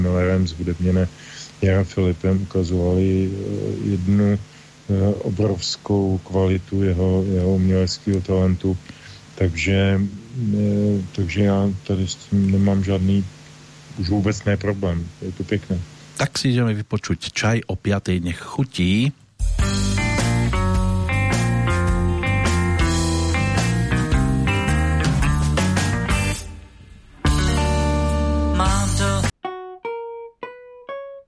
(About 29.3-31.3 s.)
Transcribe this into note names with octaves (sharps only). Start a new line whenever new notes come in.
F#4
A#4
B4
C#5